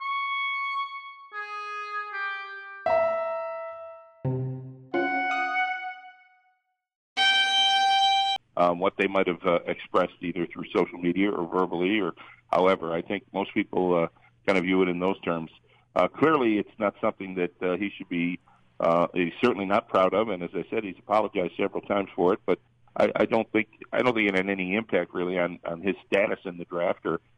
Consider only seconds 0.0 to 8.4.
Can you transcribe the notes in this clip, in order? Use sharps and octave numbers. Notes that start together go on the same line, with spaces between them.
C#6
G#4
G4
E5 A#5
C3
C#4 F4 F#5
F5 D#6 F#6
G5